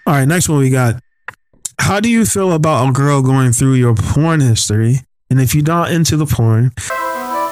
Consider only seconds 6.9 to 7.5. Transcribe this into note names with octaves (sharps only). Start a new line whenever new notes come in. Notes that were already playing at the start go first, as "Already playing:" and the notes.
Already playing: C5 E5
E4
B3
E4 D5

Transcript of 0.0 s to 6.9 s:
All right, next one we got. How do you feel about a girl going through your porn history? And if you're not into the porn,